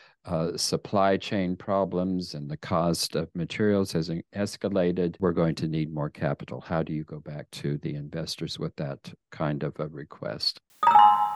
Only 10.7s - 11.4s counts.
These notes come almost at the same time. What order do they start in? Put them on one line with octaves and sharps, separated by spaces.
D#6 A#5 E6 G#5 C6